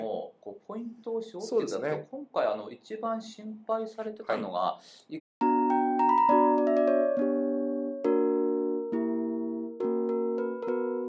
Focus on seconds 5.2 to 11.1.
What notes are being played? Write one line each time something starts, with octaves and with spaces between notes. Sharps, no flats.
B3 D4 F#4 A#5
G5
A#5
B5
A#5
B3 D4 F#4 D5
D5
E5
D5
C#5
B3 D4 G4
A#3 D4 F#4 A#4
A#3 E4 G4
A#3 C#4 F#4 A#4
A#4
B4
A#4
B3 F#4 B4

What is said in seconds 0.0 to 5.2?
はい、こうポイントを絞っていただくと、ね、今回あの一番心配されてたのがい。